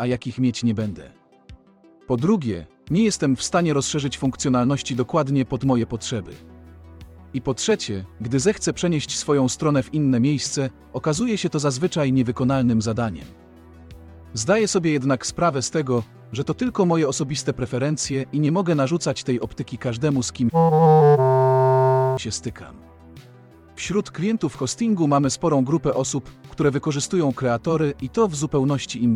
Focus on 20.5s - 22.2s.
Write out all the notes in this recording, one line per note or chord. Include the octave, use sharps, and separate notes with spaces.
E3
D#3
E3
D#3
D3
C3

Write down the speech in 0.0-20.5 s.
a jakich mieć nie będę. Po drugie, nie jestem w stanie rozszerzyć funkcjonalności dokładnie pod moje potrzeby. I po trzecie, gdy zechcę przenieść swoją stronę w inne miejsce, okazuje się to zazwyczaj niewykonalnym zadaniem. Zdaję sobie jednak sprawę z tego, że to tylko moje osobiste preferencje i nie mogę narzucać tej optyki każdemu, z kim